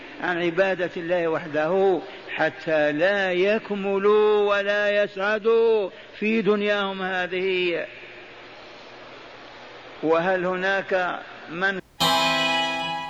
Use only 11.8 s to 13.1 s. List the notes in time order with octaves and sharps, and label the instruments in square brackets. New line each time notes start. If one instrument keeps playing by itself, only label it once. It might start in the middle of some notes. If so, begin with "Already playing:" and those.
[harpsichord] E3 C4 [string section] G#5 B5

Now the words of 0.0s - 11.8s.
عن عبادة الله وحده حتى لا يكملوا ولا يسعدوا في دنياهم هذه. وهل هناك من